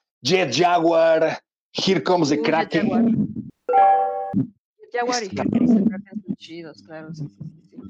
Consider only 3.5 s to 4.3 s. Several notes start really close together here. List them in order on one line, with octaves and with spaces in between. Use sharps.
B4 G5 D5 C#6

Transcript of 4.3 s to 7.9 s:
Jaguar. y Here Comes the Kraken son chidos, claro.